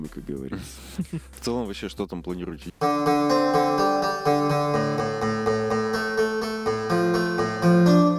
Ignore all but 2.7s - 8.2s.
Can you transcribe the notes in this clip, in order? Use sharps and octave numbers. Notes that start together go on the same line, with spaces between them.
D3
D3
C4
D3
G3
G3
D3
D3
A2
A2
A2
A2
A2
A3
A3
A3
A2
F3
A3
A2
F3
D4